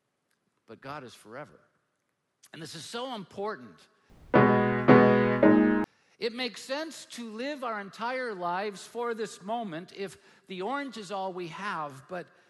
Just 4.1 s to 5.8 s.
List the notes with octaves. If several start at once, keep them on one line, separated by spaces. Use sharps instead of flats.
B2 G#3 B3
B2 G#3 B3
A#2 G#3 D#4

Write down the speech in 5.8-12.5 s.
It makes sense to live our entire lives for this moment if the orange is all we have, but